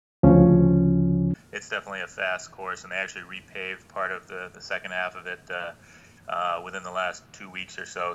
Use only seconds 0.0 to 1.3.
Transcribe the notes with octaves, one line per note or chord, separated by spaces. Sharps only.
D2 C#3 F3 C#4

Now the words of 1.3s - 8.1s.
it's definitely a fast course, and they actually repaved part of the, the second half of it uh, uh, within the last two weeks or so.